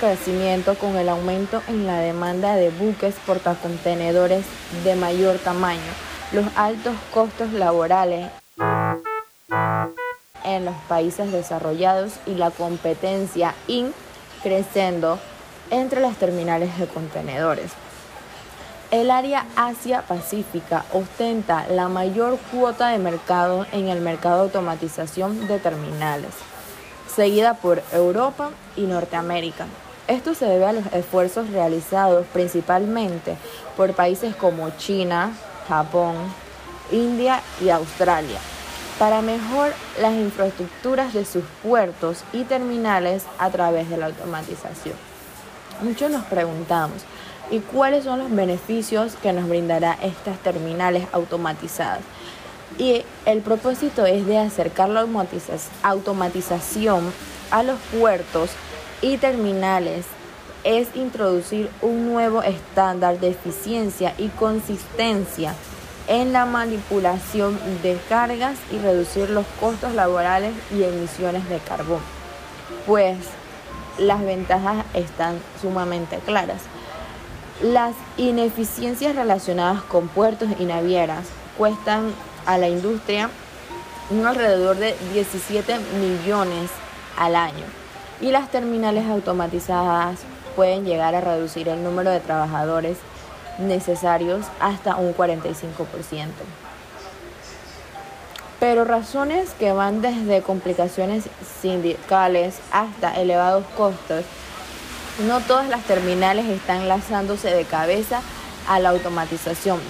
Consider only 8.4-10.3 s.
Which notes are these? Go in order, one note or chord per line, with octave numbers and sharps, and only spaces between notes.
A2 E3 G#4
A4
A2 E3 B4
B4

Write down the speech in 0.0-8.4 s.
crecimiento con el aumento en la demanda de buques portacontenedores de mayor tamaño, los altos costos laborales